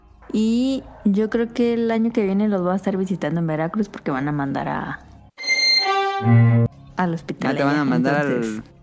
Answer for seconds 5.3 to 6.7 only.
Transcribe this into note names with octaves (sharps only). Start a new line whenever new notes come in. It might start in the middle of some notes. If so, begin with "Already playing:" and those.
C7
G4
A#2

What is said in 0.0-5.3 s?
Y yo creo que el año que viene los voy a estar visitando en Veracruz porque van a mandar a,